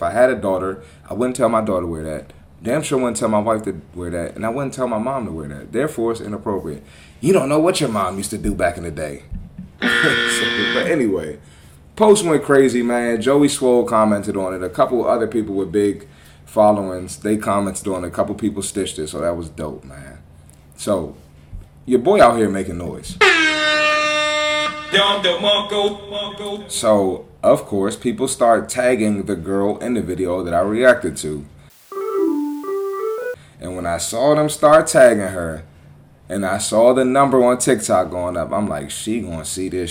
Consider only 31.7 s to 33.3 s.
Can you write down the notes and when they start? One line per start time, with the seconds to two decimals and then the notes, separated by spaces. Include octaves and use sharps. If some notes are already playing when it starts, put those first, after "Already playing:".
31.92 G4
32.01 A4
32.10 G4
32.18 E4
32.28 D4
32.64 G4
32.93 G4
32.99 A4
33.18 B4